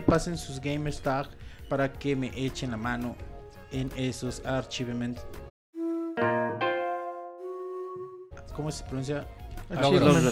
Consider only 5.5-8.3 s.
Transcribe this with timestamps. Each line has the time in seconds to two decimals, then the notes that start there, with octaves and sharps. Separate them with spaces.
5.75 E4
6.17 A#2 A#3 D#5
6.61 F4 C5 F5 G5
7.40 F#4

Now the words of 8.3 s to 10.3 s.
¿Cómo se pronuncia? Achievements.